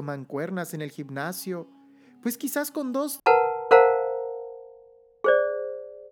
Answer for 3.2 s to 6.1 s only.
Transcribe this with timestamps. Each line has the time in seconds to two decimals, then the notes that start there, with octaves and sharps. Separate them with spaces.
3.26 A#4 B4 F#5 A5 A#5
3.71 A#4 C5 F5 F#5 A5 A#5
5.24 G#4 C5 D5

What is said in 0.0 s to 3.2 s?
o mancuernas en el gimnasio, pues quizás con dos,